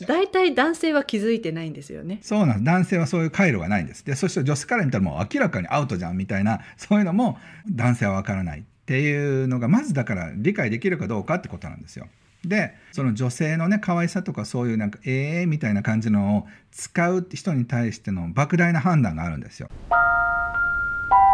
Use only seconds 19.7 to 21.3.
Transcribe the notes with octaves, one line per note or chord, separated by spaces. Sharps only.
F5 A#5 D#6 F6
F6
G5 B5